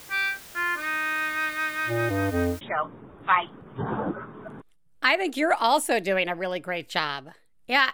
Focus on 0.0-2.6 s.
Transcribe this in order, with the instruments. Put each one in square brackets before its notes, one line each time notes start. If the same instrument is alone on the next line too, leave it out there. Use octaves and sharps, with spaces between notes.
[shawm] G4
F4
D#4
[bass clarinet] A#2
G2
F2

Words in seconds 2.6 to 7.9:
show. Bye. I think you're also doing a really great job. Yeah,